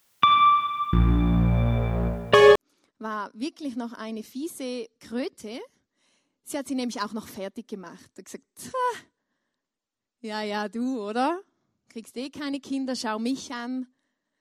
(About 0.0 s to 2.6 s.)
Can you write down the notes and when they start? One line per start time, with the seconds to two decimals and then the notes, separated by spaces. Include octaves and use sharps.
0.23 D6
0.93 A#1
2.33 G#4 C#5 D5 G#5 C#6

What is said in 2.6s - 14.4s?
war wirklich noch eine fiese Kröte. Sie hat sie nämlich auch noch fertig gemacht. Und gesagt, ja, ja, du, oder? Kriegst eh keine Kinder, schau mich an.